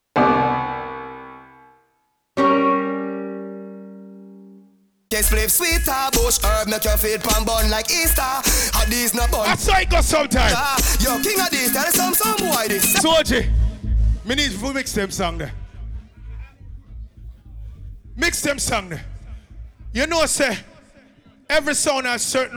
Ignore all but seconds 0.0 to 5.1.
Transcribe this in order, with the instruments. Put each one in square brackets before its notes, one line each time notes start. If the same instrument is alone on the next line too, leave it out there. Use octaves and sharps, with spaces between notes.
[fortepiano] C2 B3 D5
[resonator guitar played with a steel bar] G3 C#4 A#4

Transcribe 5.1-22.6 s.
it spliff sweeter. Bush herb, make you feed pan bun like Easter. A these no bun. That's how it goes sometimes. Yo, king of this, tell some some boy this. Soji, me need to mix them song there. Mix them song there. You know, say, every song has certain